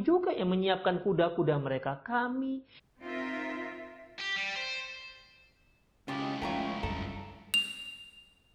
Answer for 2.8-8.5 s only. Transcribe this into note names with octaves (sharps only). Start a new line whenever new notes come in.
C4 D#4 F4 A#4 E5
G4
G3
C5
C#2 C#3 E4 F4 G4 D#5
F3 G#3 A3 C#4 F4 G5 A#5 C#6
G2 F#3 A4 A#5
F7